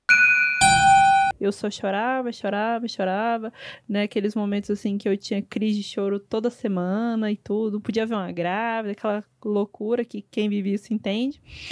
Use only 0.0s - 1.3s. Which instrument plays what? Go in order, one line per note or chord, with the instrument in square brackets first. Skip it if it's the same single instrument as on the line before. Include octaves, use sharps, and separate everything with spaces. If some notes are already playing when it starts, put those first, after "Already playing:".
[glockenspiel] F#6 D7 D#7
[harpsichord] G5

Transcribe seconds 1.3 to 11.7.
Eu só chorava, chorava, chorava, né? Aqueles momentos assim que eu tinha crise de choro toda semana e tudo. Podia ver uma grávida, aquela loucura que quem vive isso entende.